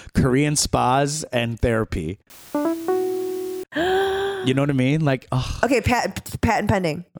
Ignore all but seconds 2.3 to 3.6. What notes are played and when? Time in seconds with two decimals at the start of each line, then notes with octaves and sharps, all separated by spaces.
2.55 D4
2.65 E4
2.88 F#4